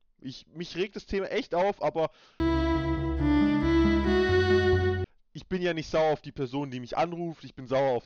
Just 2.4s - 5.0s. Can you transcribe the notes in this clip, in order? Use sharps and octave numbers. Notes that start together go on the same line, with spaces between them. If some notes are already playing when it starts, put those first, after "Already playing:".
Already playing: C#2 E4
C#3
C#2
C#2
C#3 D4
G#3
C#2 E4
G#3
G#3 F#4
F#2
G#3
F#2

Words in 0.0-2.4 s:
Ich mich regt das Thema echt auf, aber